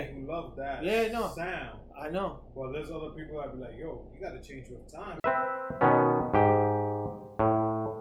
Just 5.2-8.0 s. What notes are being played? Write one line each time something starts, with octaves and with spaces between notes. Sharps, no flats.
C4 B4 E5
B2 D#3 B3 C#4
G#2 G4 G5
A2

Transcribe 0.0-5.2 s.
who love that Yeah, no. sound. I know. But there's other people that be like, yo, you gotta change your time.